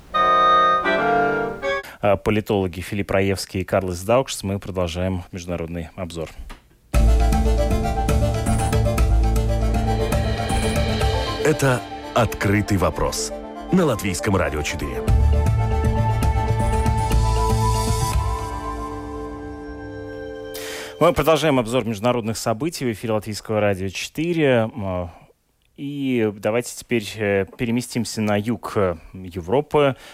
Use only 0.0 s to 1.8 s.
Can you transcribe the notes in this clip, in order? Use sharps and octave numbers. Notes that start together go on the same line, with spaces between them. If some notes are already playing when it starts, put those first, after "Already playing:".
D#3 F#3 C5 D#5 E5 F#5
F3 G3 D4 G4 E5
D3 E3 G3 A#3
G4 C#5